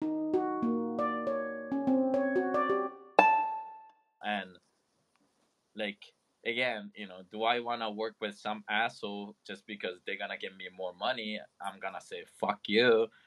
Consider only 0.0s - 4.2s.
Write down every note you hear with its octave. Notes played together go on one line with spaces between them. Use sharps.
D#4
F#4
A#3
D5
C#5
C#4
C4
C#5
F#4
D5
G4
A5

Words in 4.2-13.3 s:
And like again, you know, do I want to work with some asshole just because they're gonna give me more money? I'm gonna say fuck you,